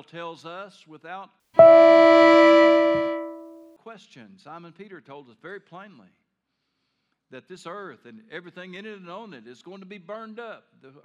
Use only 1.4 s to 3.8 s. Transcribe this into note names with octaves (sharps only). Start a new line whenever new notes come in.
E4 D5 E5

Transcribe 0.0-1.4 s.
tells us without